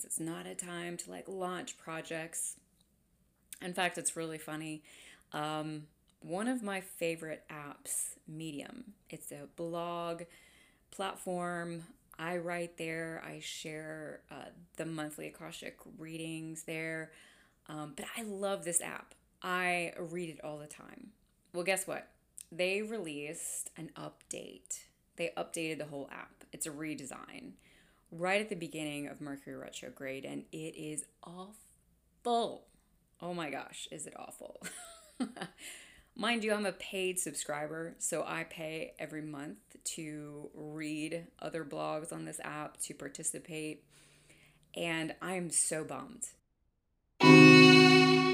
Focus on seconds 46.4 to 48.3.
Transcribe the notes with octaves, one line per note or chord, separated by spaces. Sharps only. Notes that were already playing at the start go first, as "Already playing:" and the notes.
C3 D#3 F#4 B5